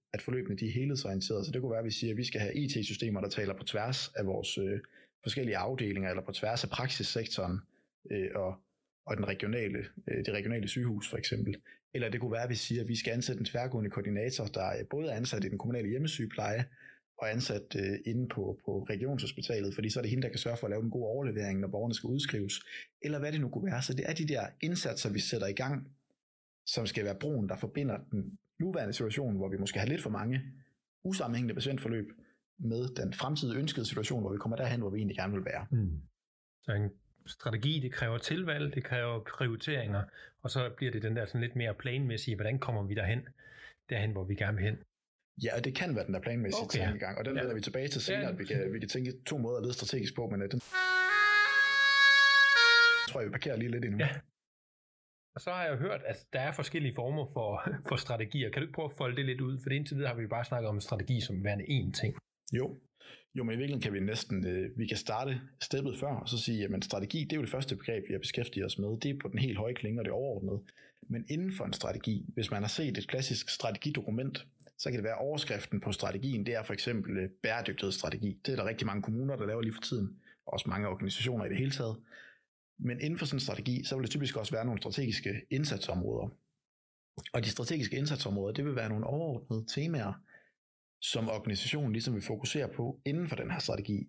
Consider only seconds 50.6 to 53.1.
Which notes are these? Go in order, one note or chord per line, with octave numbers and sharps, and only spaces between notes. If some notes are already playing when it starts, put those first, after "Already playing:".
F#4
G#4
C#5
A#4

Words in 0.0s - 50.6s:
at forløbene de er helhedsorienterede. Så det kunne være, at vi siger, at vi skal have IT-systemer, der taler på tværs af vores øh, forskellige afdelinger, eller på tværs af praksissektoren øh, og, og den regionale, øh, det regionale sygehus for eksempel. Eller det kunne være, at vi siger, at vi skal ansætte en tværgående koordinator, der både er ansat i den kommunale hjemmesygepleje, og ansat øh, inde på, på regionshospitalet, fordi så er det hende, der kan sørge for at lave en god overlevering, når borgerne skal udskrives, eller hvad det nu kunne være. Så det er de der indsatser, vi sætter i gang, som skal være broen, der forbinder den nuværende situation, hvor vi måske har lidt for mange usammenhængende patientforløb, med den fremtidige ønskede situation, hvor vi kommer derhen, hvor vi egentlig gerne vil være. Mm. Så en strategi, det kræver tilvalg, det kræver prioriteringer, og så bliver det den der sådan lidt mere planmæssige, hvordan kommer vi derhen, derhen, hvor vi gerne vil hen. Ja, og det kan være den der planmæssige okay. tankegang, og den ja. vender vi tilbage til senere, ja. at vi kan, vi kan tænke to måder at lede strategisk på, men uh, den